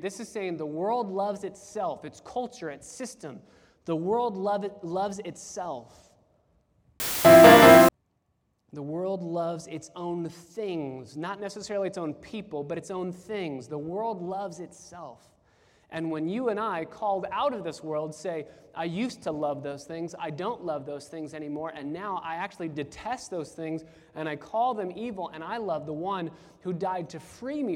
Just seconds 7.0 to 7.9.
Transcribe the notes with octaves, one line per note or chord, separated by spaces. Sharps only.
F3 C4 E4
G2 A#3 D4
F3 C4 E4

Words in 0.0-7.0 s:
This is saying the world loves itself, its culture, its system. The world love it, loves itself.